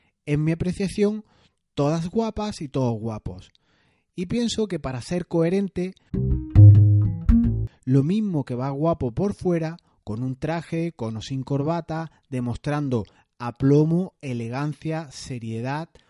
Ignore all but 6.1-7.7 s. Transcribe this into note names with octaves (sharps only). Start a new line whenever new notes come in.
C2
D#4
G#2
G#2
E3
A#3
A1